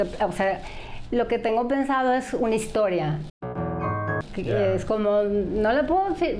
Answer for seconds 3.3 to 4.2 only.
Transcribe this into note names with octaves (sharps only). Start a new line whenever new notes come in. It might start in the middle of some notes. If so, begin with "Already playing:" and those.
B1
B1 E2
G#2 D#5 C6 C#6 G6 D#7
D#1 G#6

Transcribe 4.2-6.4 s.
Que Es como, no la puedo